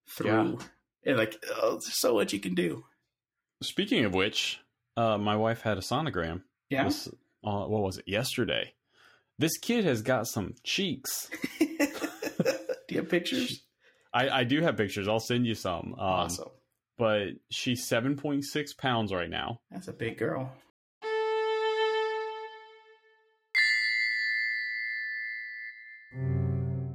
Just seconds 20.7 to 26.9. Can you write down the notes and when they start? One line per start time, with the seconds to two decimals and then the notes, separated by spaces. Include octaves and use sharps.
21.03 A4
23.55 A6 B6 C7
26.14 F#2 C3